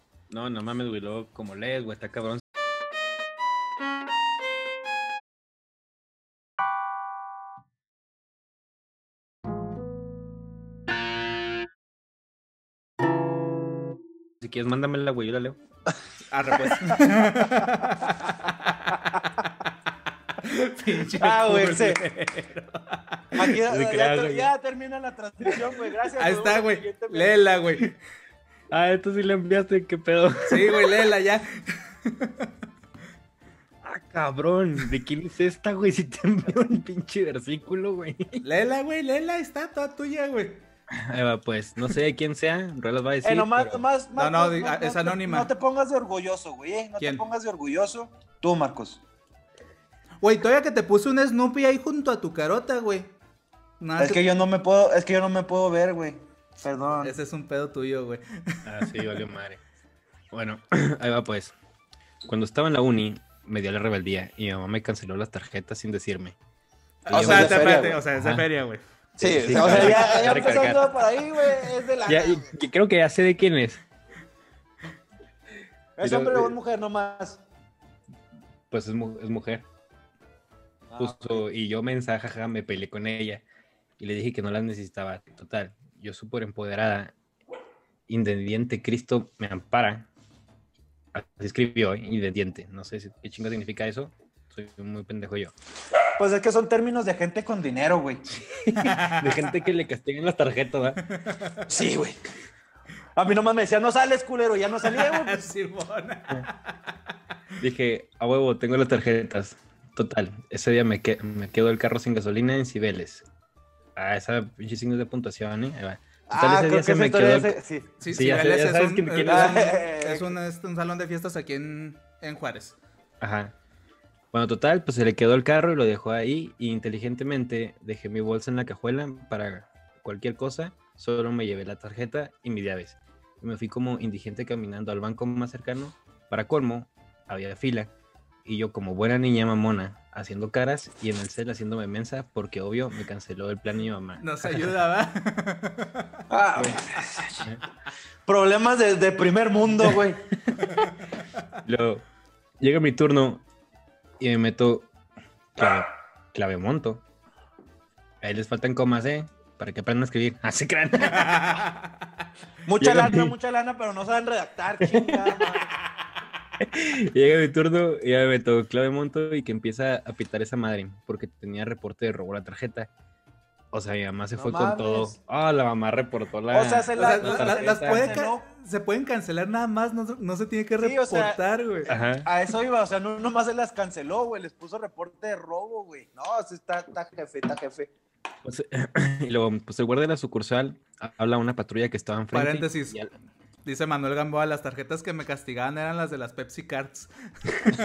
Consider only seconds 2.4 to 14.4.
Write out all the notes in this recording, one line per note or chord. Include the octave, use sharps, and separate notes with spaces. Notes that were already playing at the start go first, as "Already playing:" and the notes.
D5
D#5
B5
C#4
A#5
C5
G#5
G5 B5 C#6 D6 F#6
A1 F3 G#3
B3
F4 A#5 F#6 G#6 A6
C#3 E3 E4 F4